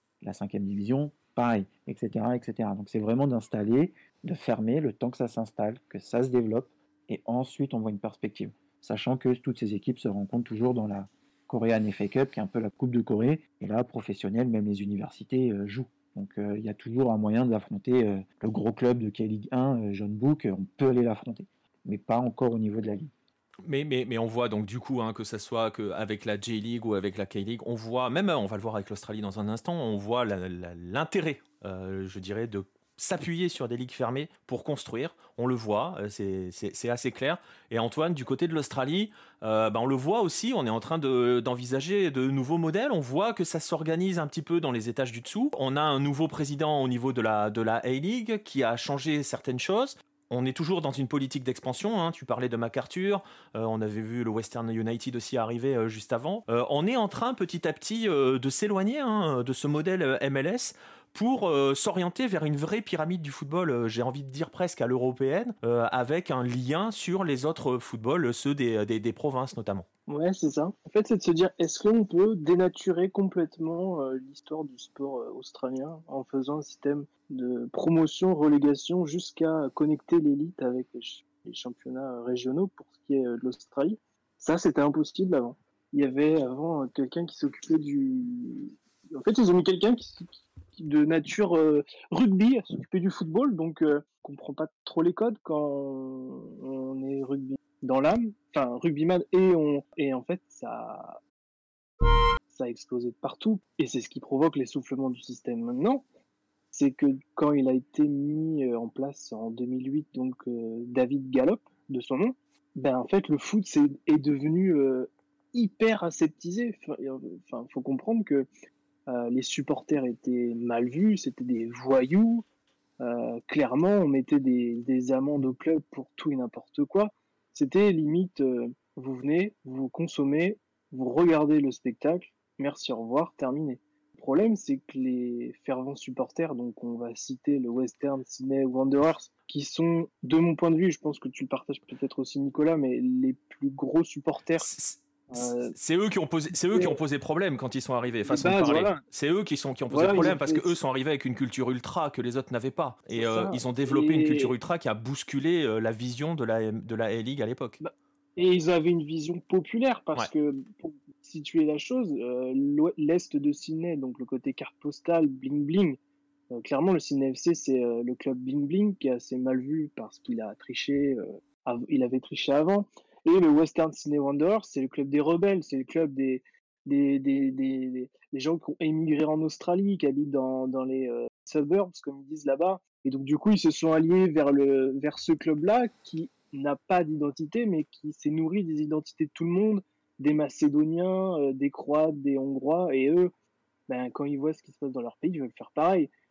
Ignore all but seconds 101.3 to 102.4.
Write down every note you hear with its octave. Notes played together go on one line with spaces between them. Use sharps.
D#1 A#4 C6 E6